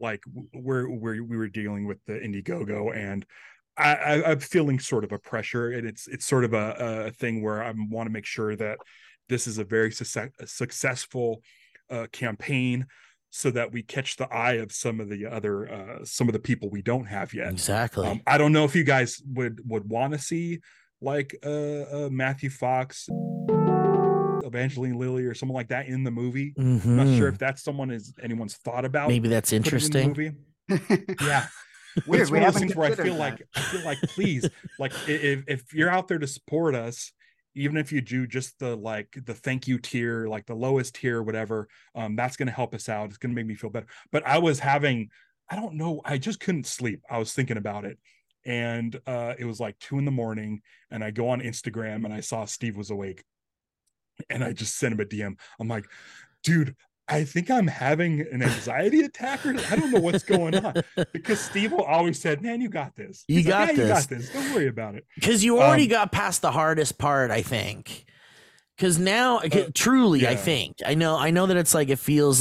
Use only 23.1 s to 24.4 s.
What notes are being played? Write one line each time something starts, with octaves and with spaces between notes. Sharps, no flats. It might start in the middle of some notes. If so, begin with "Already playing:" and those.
Already playing: D#3 F#3 A#3
D#3 F#3 A#3 A4
F#4
G4
F#4
G4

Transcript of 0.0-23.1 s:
like where where we were dealing with the Indiegogo, and I, I, I'm feeling sort of a pressure, and it's it's sort of a, a thing where I want to make sure that this is a very success, successful uh, campaign, so that we catch the eye of some of the other uh, some of the people we don't have yet. Exactly. Um, I don't know if you guys would would want to see like uh, uh Matthew Fox,